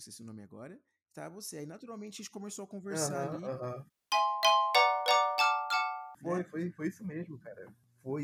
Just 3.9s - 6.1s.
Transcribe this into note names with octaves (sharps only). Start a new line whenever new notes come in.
E5 G#5 C6
E5 G#5 C6
B4 D5 F#5 A#5 D6
B4 D5 F#5 A#5 D6
F#5 A5 D6 F6
F#5 A5 D6 F6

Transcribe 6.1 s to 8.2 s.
Foi, né? foi, foi isso mesmo, cara. Foi